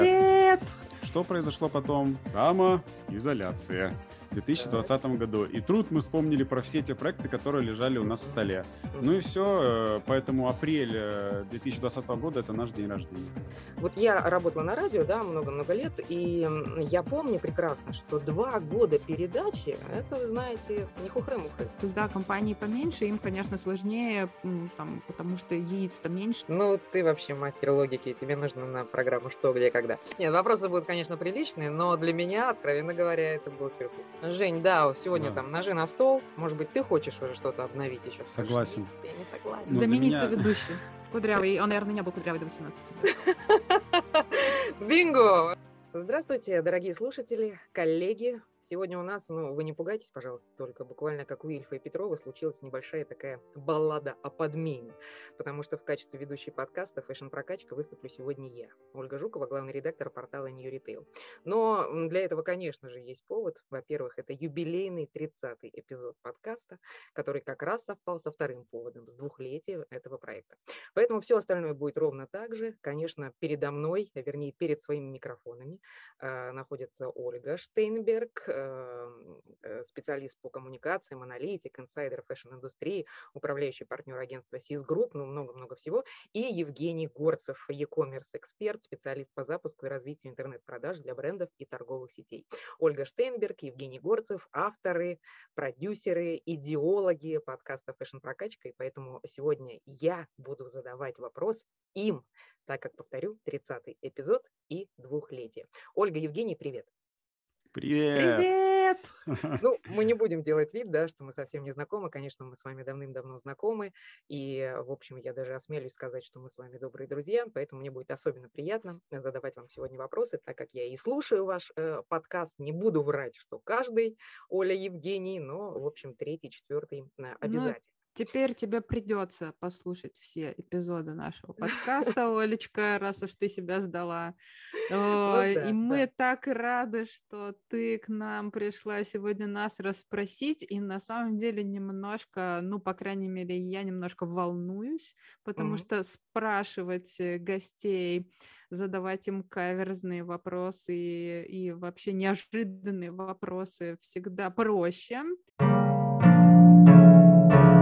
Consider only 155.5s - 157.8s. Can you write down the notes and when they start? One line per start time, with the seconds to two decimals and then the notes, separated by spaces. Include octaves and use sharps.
155.59 C#3 G3 A#3
156.20 A#2 F3 A#3 D4
156.86 C#3 E3 A3 C#4
157.50 C#2 C#3 F3 A3 D4